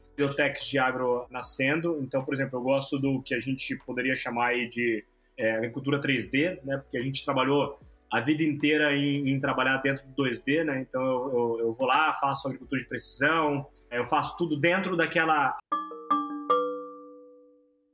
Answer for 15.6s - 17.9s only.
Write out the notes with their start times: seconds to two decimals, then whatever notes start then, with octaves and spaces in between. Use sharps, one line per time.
15.72 D#4 D6
15.91 A#4
16.11 D4 D6
16.30 D4
16.50 B4 D6